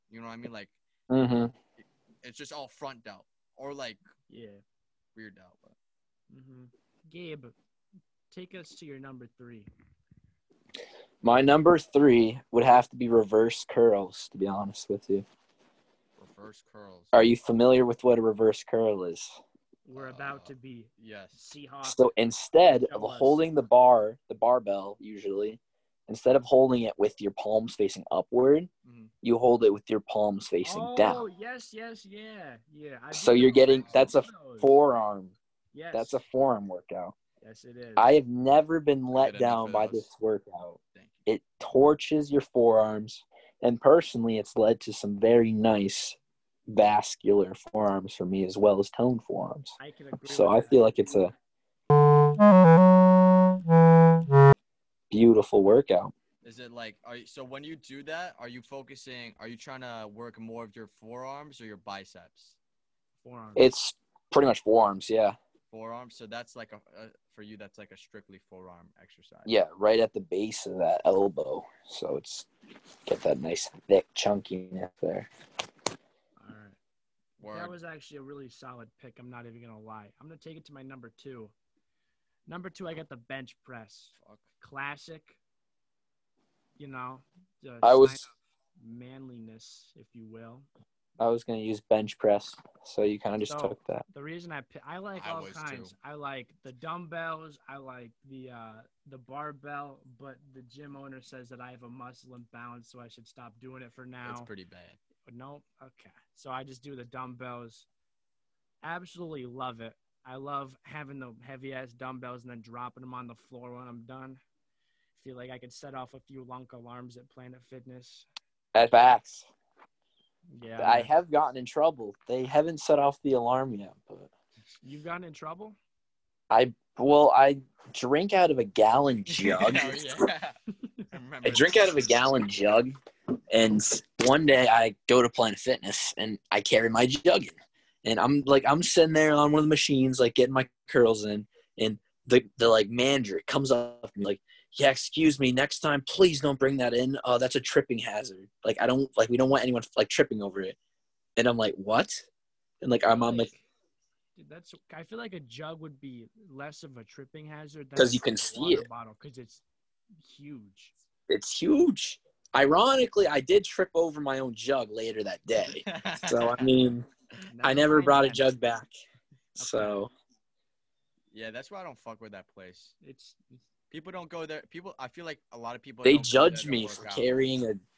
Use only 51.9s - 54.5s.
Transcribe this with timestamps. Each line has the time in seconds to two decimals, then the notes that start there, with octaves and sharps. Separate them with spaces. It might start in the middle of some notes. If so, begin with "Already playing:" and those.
Already playing: D3
52.39 G#3
52.52 F#3
52.65 E3
52.78 F#3
53.64 E3
54.26 C#3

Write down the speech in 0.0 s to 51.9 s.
You know what I mean? Like mm-hmm. it's just all front delt or like yeah. rear delt. But hmm Gabe, take us to your number three. My number three would have to be reverse curls. To be honest with you, reverse curls. are you familiar with what a reverse curl is? We're about to be Yes. Seahawks. So instead of Show holding the bar, the barbell usually, instead of holding it with your palms facing upward, Mhm. you hold it with your palms facing oh, down. yes, yes, yeah, yeah. I've So you're getting that's a those. forearm. Yes, That's a forearm workout. yes, it is. I have never been let down by this workout. Thank you. It torches your forearms, and personally, it's led to some very nice vascular forearms for me as well as toned forearms. I can agree. So I that. feel like it's a